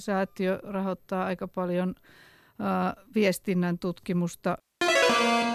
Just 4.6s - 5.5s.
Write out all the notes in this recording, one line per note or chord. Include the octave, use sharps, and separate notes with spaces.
F4
E5
C#5
B4
A#3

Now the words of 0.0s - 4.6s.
säätiö rahoittaa aika paljon viestinnän tutkimusta,